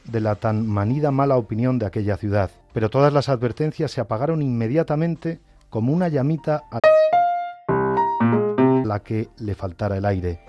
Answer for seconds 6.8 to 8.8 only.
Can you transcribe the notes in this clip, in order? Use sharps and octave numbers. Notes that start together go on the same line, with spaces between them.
D#5
F5
C2
A#5
A#2
G#3
C3